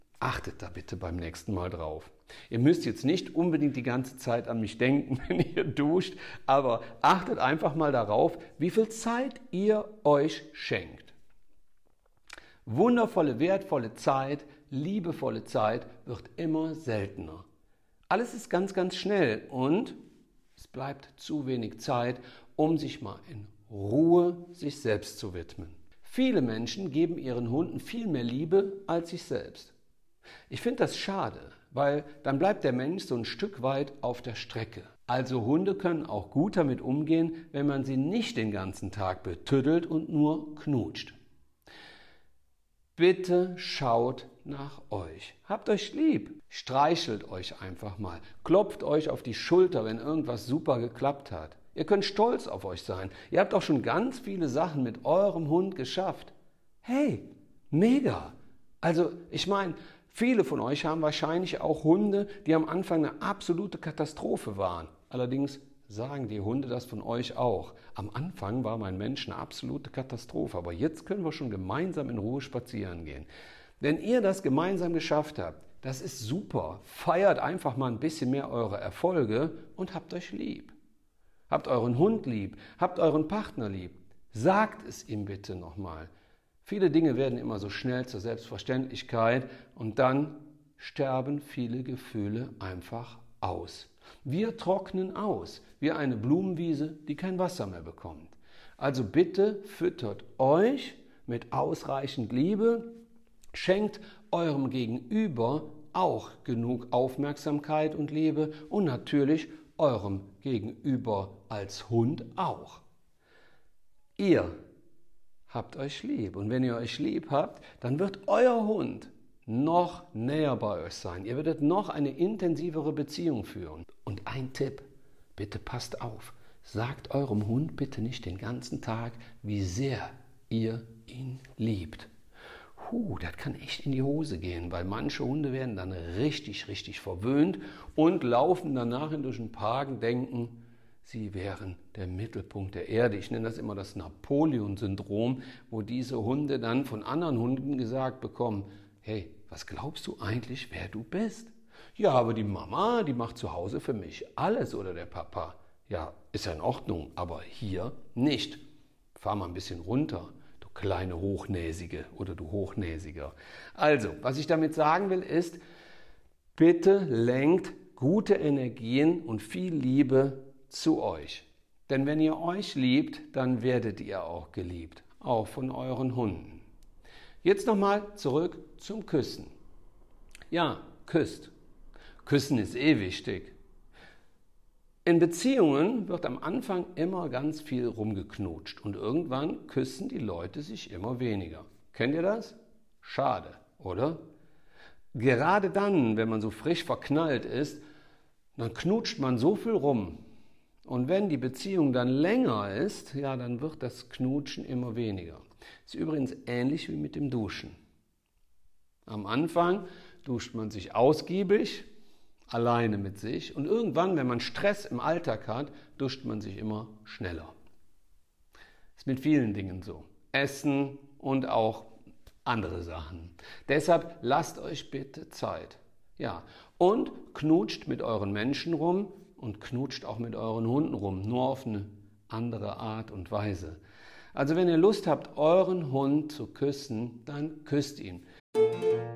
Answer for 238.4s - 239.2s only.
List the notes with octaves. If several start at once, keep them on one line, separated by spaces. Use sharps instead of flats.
A#2 A4
F3
A4
A#2